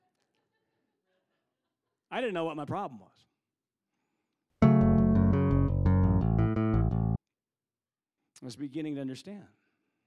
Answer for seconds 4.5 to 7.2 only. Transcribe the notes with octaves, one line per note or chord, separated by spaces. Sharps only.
C#3 F#3 A3
F#1
F#1
F#2
C#3
F#1
F#1
F#2
A1
A1
A2
A2
A1
A1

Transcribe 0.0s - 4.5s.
I didn't know what my problem was.